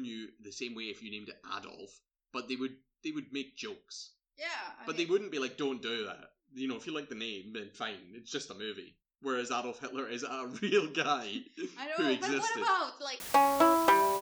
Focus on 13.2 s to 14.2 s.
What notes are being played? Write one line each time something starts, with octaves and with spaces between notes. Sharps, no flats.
C#4
E4
G3